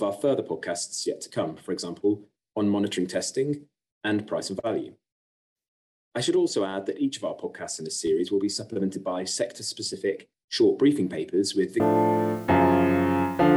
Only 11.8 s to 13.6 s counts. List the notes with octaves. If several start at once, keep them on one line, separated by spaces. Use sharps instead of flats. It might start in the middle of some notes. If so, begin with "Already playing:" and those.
Already playing: A2 F3 A3 D4
F#2 C#3 F3
D3 F3